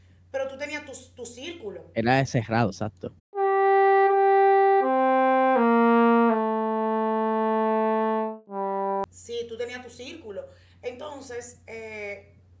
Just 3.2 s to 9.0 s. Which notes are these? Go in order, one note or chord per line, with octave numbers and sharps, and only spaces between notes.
G4
G4
C4
A#3
A3
G3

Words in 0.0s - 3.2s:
pero tú tenías tu, círculo. Era cerrado, exacto.